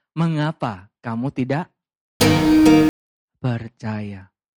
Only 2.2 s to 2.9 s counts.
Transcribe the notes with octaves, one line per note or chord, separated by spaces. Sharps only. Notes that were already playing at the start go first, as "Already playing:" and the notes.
F#2 D#3 A#3 B3 D#4
D#3 A#3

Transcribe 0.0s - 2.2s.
Mengapa kamu tidak